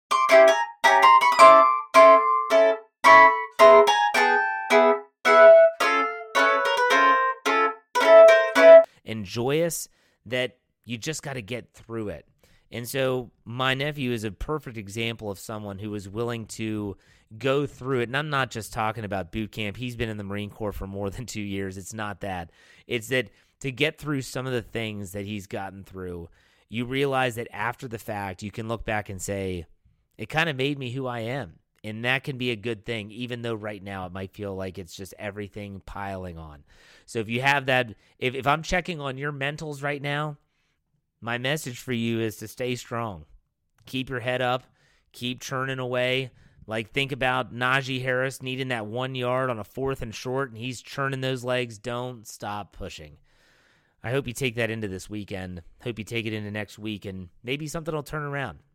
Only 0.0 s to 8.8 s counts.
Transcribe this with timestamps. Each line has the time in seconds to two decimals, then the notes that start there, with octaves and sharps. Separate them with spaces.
0.11 C6 D6
0.29 C#4 E4 G4 C6 D6
0.48 G#5 A#5
0.84 C#4 E4 G4 G#5 A#5
1.02 A#5 C6
1.21 B5 C#6
1.32 D#6
1.39 C#4 E4 A4 C6 D6
1.94 C#4 E4 A4 C6 D6
2.50 C#4 E4 A4
3.04 C#4 E4 A4 B5 C#6
3.59 B3 E4 G#4 A#5 C6
3.87 G#5 A#5
4.14 B3 E4 G#4 G5 A5
4.70 B3 E4 G#4
5.25 B3 E4 G#4 E5 F#5
5.80 C#4 F4 A4 D#5 F5
6.35 C#4 F4 A4 B4 C#5
6.65 A#4
6.77 B4
6.90 C#4 F4 A4 A#4 C5
7.46 C#4 F4 A4
7.95 B4
8.00 C#4 E4 A4 A#4
8.28 A#4 C5
8.55 C#4 E4 A4 B4 C#5